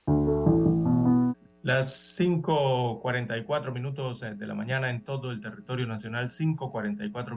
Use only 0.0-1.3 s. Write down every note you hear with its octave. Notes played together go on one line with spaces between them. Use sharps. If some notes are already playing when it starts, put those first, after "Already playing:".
D2
A3
A1
A1
B2
B3